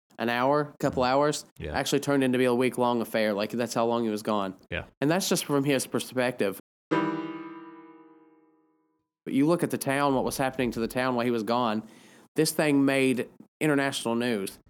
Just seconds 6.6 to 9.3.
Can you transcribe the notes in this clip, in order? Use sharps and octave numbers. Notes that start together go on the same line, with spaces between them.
D#3 E3 G3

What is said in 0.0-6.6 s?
an hour, a couple hours, Yeah. actually turned into be a week long affair. Like that's how long he was gone. Yeah. And that's just from his perspective.